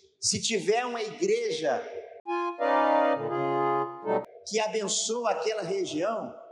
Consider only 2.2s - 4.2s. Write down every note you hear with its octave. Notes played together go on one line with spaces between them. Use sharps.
F4 G#5
C#4 D#4 B4 D5 D#5 F5
A#2 D3
C#3 F4 G#4
B2 F#3 G3 A3 D#4 A4